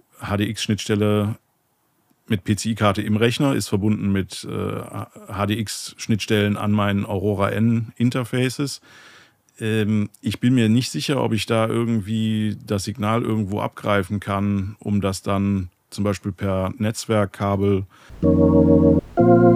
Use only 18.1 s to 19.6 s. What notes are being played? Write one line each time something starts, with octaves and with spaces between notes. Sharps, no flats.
F2 D#3 A#3 C#4
A#2 F3 C4 F4